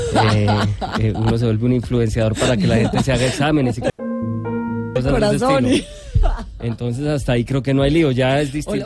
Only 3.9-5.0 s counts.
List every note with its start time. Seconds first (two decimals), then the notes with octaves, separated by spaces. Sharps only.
3.98 A#3 C5
4.21 A1
4.44 A#3 A#4
4.67 A1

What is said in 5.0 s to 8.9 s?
cosas de ese corazón. estilo. Entonces hasta ahí creo que no hay lío, ya es O- distinto.